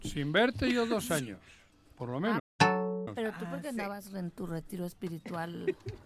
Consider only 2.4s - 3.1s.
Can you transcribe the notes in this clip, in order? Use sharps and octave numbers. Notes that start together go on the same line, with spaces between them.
F#3 A4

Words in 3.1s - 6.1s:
Ah, pero tú Ah, porque sí. andabas en tu retiro espiritual,